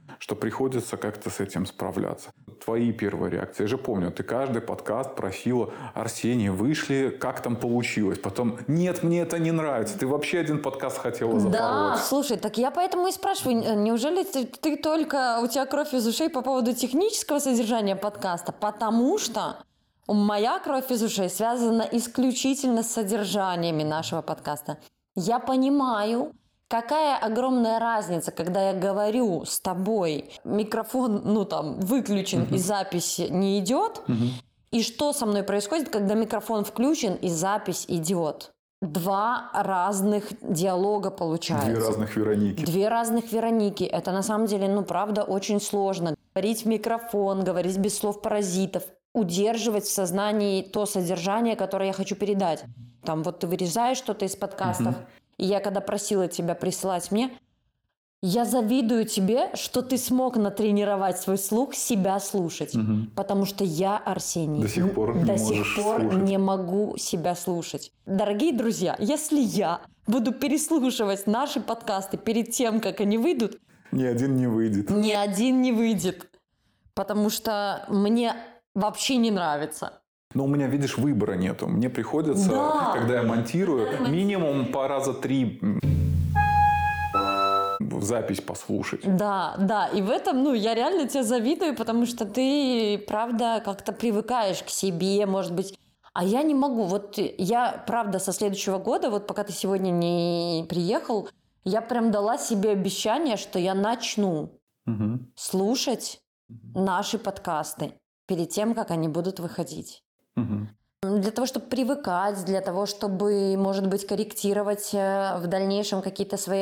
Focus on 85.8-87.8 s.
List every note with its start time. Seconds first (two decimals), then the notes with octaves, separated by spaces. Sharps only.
85.83 E1 F2 D3
86.36 G#5
87.13 G2 E6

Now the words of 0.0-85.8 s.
что приходится как-то с этим справляться. Твои первые реакции. Я же помню, ты каждый подкаст просила, Арсений, вышли, как там получилось? Потом, нет, мне это не нравится. Ты вообще один подкаст хотела запороть. Да, слушай, так я поэтому и спрашиваю, неужели ты, ты только, у тебя кровь из ушей по поводу технического содержания подкаста? Потому что моя кровь из ушей связана исключительно с содержаниями нашего подкаста. Я понимаю, какая огромная разница, когда я говорю с тобой, микрофон, ну там, выключен и запись не идет, и что со мной происходит, когда микрофон включен и запись идет. Два разных диалога получается. Две разных Вероники. Две разных Вероники. Это на самом деле, ну, правда, очень сложно. Говорить в микрофон, говорить без слов паразитов, удерживать в сознании то содержание, которое я хочу передать. Там вот ты вырезаешь что-то из подкастов, и я когда просила тебя присылать мне, я завидую тебе, что ты смог натренировать свой слух себя слушать. Потому что я, Арсений, До сих пор не до сих пор слушать. не могу себя слушать. Дорогие друзья, если я буду переслушивать наши подкасты перед тем, как они выйдут, Ни один не выйдет. ни один не выйдет. Потому что мне вообще не нравится. Но у меня, видишь, выбора нету. Мне приходится, Да. когда я монтирую, минимум по раза три